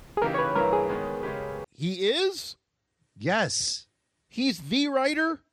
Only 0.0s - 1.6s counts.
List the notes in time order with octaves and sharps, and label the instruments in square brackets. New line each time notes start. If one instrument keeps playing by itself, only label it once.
[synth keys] G#4
[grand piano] C#3 E3 A#3 D#4 G4 [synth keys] A#4
[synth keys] C#5
B4
[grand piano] G2 E3 A#3 E4 [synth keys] A#4
[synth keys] G#4
[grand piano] D#3 G#3 B3
C#3 G#3 C#4 G4 B4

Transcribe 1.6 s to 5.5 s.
He is? Yes. He's the writer?